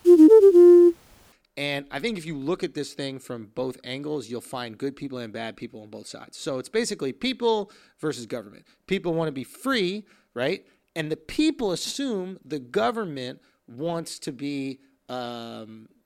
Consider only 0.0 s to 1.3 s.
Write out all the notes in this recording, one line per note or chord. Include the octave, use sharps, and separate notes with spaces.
F4
D#4
A4
G4
F4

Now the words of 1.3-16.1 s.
And I think if you look at this thing from both angles, you'll find good people and bad people on both sides. So it's basically people versus government. People want to be free, right? And the people assume the government wants to be um,